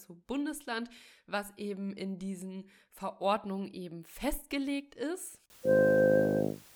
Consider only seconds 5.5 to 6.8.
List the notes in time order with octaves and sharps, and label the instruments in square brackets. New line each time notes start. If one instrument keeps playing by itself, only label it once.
[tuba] G#1 [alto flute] C5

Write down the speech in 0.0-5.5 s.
zu Bundesland, was eben in diesen Verordnungen eben festgelegt ist.